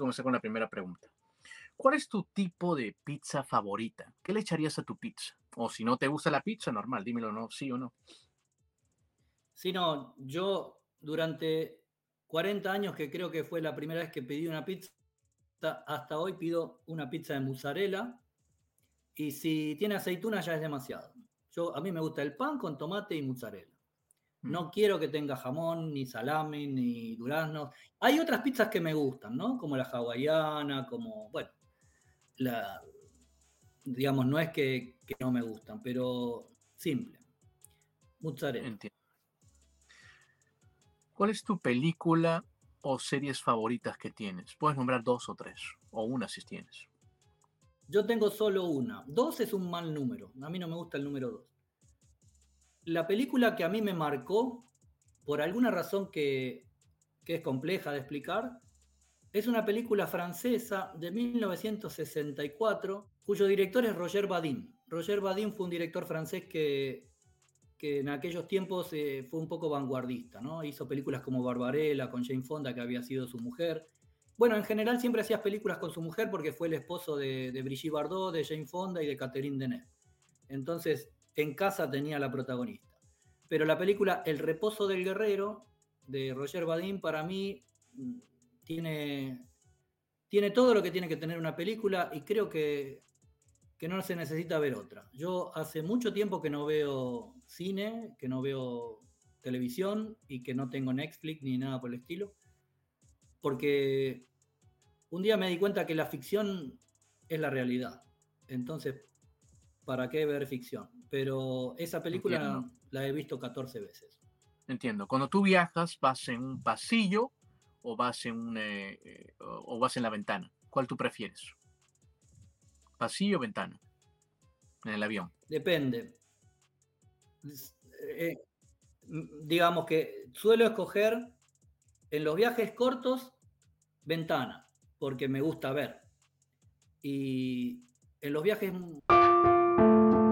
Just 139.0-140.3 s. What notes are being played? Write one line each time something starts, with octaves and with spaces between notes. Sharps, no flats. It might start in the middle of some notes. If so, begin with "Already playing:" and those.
F4 D6
F4
A3
A3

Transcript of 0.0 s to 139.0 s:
a comenzar con la primera pregunta. ¿Cuál es tu tipo de pizza favorita? ¿Qué le echarías a tu pizza? O si no te gusta la pizza, normal, dímelo, ¿no? ¿Sí o no? Sí, no, yo durante 40 años, que creo que fue la primera vez que pedí una pizza, hasta hoy pido una pizza de mozzarella. Y si tiene aceituna ya es demasiado. Yo, a mí me gusta el pan con tomate y mozzarella. No mm. quiero que tenga jamón, ni salami, ni duraznos. Hay otras pizzas que me gustan, ¿no? Como la hawaiana, como, bueno, la, digamos, no es que, no me gustan, pero simple. Mozzarella. ¿Cuál es tu película o series favoritas que tienes? Puedes nombrar dos o tres, o una si tienes. Yo tengo solo una. Dos es un mal número. A mí no me gusta el número dos. La película que a mí me marcó, por alguna razón que, que es compleja de explicar, es una película francesa de 1964, cuyo director es Roger Badin. Roger Badin fue un director francés que, que en aquellos tiempos eh, fue un poco vanguardista, ¿no? Hizo películas como Barbarella con Jane Fonda, que había sido su mujer. Bueno, en general siempre hacía películas con su mujer porque fue el esposo de, de Brigitte Bardot, de Jane Fonda y de Catherine Deneuve. Entonces, en casa tenía la protagonista. Pero la película El reposo del guerrero de Roger Badin para mí tiene, tiene todo lo que tiene que tener una película y creo que, que no se necesita ver otra. Yo hace mucho tiempo que no veo cine, que no veo televisión y que no tengo Netflix ni nada por el estilo, porque un día me di cuenta que la ficción es la realidad. Entonces, ¿para qué ver ficción? Pero esa película Entiendo. la he visto 14 veces. Entiendo. Cuando tú viajas, vas en un pasillo o vas en un, eh, eh, o vas en la ventana. ¿Cuál tú prefieres? Pasillo o ventana. En el avión. Depende. Eh, digamos que suelo escoger en los viajes cortos ventana, porque me gusta ver. Y en los viajes